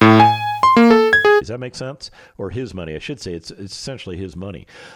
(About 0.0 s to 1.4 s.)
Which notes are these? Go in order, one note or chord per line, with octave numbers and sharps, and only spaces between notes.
A2
G#5
C6
A#3
A4
G#6
G#4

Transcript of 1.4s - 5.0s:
Does that make sense? Or his money, I should say. It's, it's essentially his money.